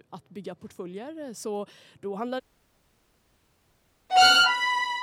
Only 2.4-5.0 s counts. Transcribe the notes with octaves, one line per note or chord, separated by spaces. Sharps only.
F#5 F6 F#6
B5